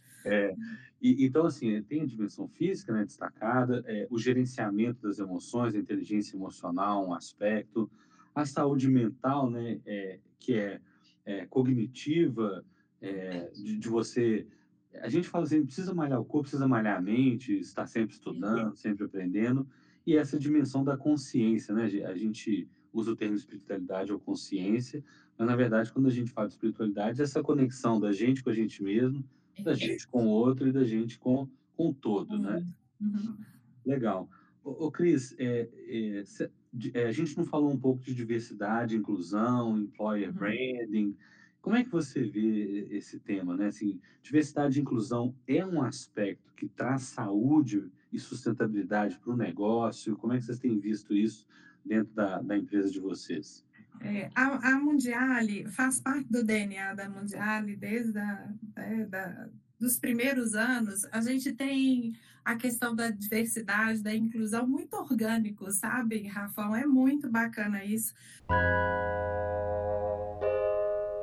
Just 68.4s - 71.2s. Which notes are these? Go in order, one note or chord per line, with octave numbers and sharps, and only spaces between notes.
F2 G#2 B5 F#6 G#6
G#4 C5 D#5